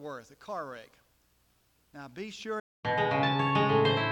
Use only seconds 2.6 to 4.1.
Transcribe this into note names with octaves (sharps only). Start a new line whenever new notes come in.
B2
G#3
C#3
A5
C#5
G#3
A2
C5
E4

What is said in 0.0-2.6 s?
Worth, a car wreck. Now, be sure